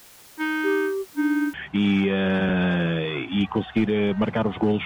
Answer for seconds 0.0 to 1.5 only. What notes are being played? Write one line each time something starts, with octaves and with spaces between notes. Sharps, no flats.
D#4
G4
D4 D#4